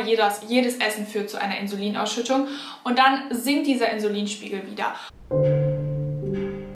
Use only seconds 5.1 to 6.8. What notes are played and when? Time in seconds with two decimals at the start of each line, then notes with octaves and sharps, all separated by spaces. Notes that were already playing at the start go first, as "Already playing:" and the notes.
5.31 D3 C5
5.77 D3
6.22 G3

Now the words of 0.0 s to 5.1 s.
Jedes, jedes Essen führt zu einer Insulinausschüttung und dann sinkt dieser Insulinspiegel wieder.